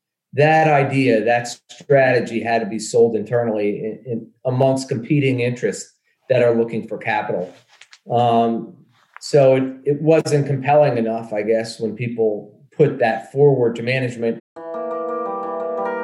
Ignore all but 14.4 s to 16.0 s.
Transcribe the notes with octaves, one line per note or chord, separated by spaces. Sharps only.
E3
A#3
A#3
A#3
G3
E3
A#3
G3
A#4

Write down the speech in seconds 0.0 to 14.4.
that idea, that strategy had to be sold internally in, in amongst competing interests that are looking for capital. Um, so it, it wasn't compelling enough, I guess, when people put that forward to management